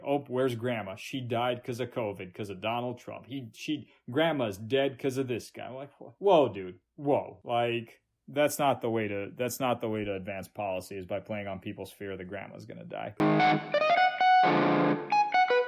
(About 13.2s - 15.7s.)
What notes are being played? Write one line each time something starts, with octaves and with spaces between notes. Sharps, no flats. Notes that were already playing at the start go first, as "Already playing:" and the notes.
Already playing: D#3 G#3
F#5
D5
D#5
F5
F#5
F#5
D3 F3 G#3
G#5
F#5
B4